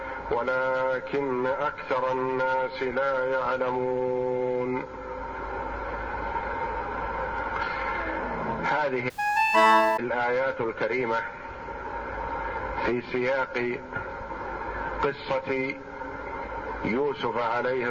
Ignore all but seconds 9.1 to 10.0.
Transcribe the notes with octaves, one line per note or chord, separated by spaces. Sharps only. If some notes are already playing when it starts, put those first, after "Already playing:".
G#5
A5
A3 E4 B5
A5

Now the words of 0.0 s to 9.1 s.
ولكن أكثر الناس لا يعلمون. هذه